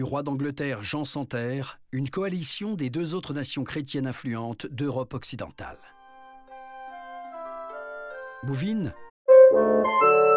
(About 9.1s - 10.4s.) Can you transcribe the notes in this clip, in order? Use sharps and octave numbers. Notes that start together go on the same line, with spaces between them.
C5 C#5
D2 G#2 A3
C#5 A5 C6
D3 F#3 E6